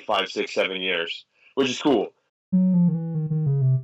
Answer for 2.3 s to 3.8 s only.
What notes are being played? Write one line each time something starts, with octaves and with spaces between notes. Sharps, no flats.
F#3
F3
D#3
E3
D#3
D#3
C#3
C3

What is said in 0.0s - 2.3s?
five, six, seven years, which is cool.